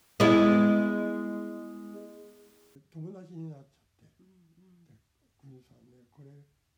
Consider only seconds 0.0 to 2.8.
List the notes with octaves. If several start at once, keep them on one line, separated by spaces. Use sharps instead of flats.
G#3 B3 E4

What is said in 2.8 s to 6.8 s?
友達になっちゃってうんうん。で国さんねこれ